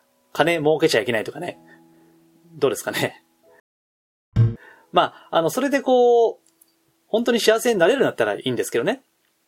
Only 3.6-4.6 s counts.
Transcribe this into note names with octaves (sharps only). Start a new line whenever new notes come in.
A#2